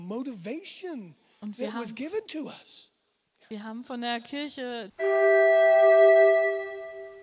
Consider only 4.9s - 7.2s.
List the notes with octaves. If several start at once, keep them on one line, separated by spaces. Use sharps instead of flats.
G4 E5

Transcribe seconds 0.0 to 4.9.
motivation Und wir that was haben- given to us. Wir haben von der Kirche